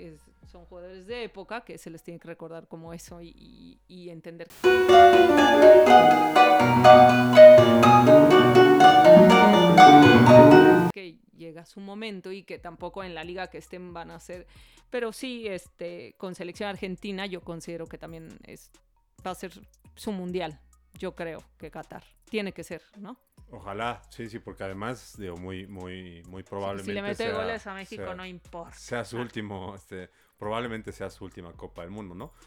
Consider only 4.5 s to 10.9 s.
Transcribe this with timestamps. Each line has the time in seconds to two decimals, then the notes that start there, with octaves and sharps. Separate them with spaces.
4.64 F#4 B4
4.89 F#4 D5 F5
5.13 F4 B4
5.29 D4
5.37 D5 G#5
5.46 D4
5.54 G#4
5.61 D#4 F#4
5.74 F#4
5.86 B3 G#4 D#5 F#5
5.98 D#3
6.11 G#4
6.35 B4 D5 F#5
6.60 B2 A#4
6.76 B2
6.84 D#5 F#5 D6
6.93 B2
7.09 B4
7.33 D#5 F#5 B5
7.57 A#2 D5
7.82 B2 G#5 D#6
8.06 D3 D#4
8.23 D#3
8.30 F#4 D5
8.39 B2
8.55 D3 F#4
8.80 D#3 D5 F#5
9.04 F3 D#4
9.16 F#3
9.30 A#4 D5 F#5
9.41 G#3
9.53 F3 D5
9.69 D#3
9.77 F#5 D6
9.87 D3
10.02 A#2 B4
10.14 B2
10.26 B2 D#5 A#5
10.39 D3
10.51 D#3 F#4
10.68 F3